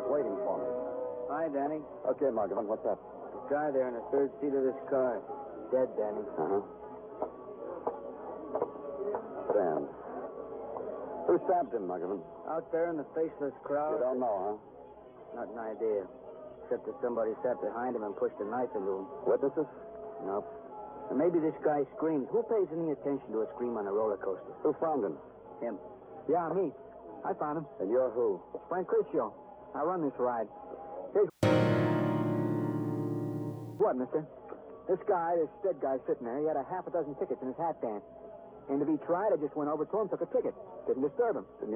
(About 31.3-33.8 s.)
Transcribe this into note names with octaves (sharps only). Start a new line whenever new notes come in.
A#2 D3 D#3 F3 F#3 A3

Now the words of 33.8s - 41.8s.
what, mister. This guy, this dead guy sitting there, he had a half a dozen tickets in his hat band. And to be tried, I just went over to him, took a ticket. Didn't disturb him. Didn't